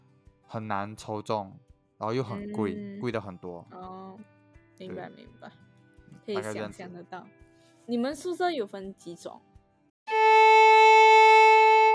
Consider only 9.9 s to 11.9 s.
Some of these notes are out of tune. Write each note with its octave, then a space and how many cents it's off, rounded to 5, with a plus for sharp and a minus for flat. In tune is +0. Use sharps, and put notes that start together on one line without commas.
A4 -5